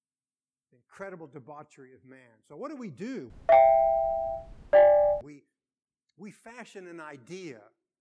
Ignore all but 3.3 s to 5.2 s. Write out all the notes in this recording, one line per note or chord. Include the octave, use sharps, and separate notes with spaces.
E5 G5
D5 G5 G#5